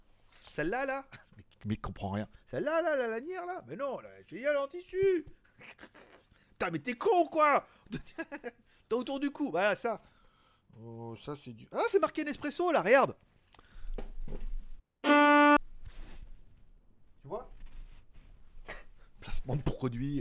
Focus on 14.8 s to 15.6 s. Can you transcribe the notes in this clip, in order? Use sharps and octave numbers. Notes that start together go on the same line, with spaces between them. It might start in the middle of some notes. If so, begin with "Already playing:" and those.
D4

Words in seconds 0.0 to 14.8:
Celle-là là? Mais, mais comprend rien. Celle-là là, la lanière là Mais non, j'ai y en tissu. Putain, mais t'es con quoi T'as autour du cou, voilà ça. Oh, ça c'est du. Ah, c'est marqué Nespresso là, regarde.